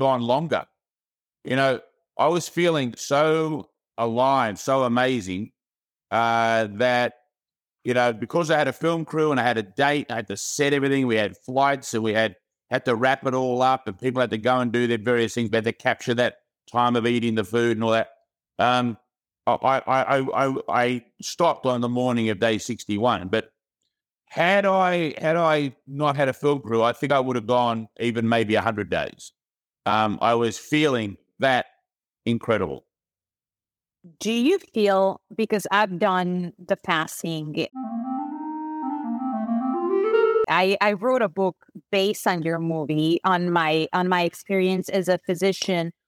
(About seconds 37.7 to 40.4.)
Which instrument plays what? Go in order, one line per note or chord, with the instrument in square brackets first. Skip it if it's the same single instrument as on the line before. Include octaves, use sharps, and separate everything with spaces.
[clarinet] C4
A3
A#3
C4
D4
D#4
C4
D4
A#3
C4
A3
A#3
C4
F4
G4
A4
A#4
A4